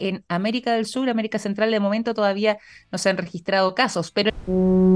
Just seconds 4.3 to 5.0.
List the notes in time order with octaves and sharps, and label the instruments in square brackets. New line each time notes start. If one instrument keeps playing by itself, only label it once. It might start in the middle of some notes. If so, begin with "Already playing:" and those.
[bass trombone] F#3